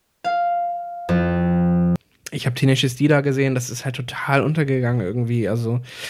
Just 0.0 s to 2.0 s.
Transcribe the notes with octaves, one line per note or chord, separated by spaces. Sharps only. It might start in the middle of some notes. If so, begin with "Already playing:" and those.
F5
F2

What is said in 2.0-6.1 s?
ich habe Tenacious D da gesehen, das ist halt total untergegangen irgendwie. Also,